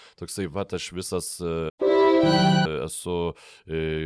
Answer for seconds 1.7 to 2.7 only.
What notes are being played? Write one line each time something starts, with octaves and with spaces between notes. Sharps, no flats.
E4 G4 C5 D5
D#3 F#3 G5 F#6